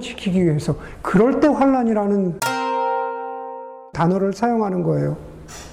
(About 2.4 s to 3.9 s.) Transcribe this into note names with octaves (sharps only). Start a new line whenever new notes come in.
C4 A#4